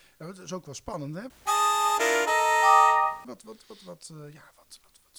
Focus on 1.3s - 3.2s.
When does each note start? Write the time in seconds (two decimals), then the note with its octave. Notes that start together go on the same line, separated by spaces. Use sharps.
1.47 G#4 A5 D#6
1.99 D4 E4 F4 A#4
2.27 A4 D#5 A#5
2.62 G5 D6 D#6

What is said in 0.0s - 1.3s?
Het is ook wel spannend, hè?